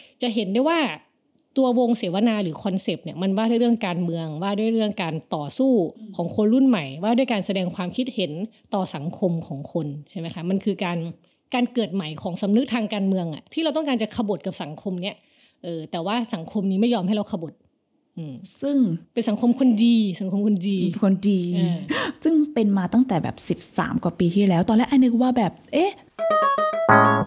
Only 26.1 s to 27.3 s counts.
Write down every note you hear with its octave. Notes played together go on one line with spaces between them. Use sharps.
E5
D#5
C#5
D#5
E5
A2 G#3 C#4 D#5
C#5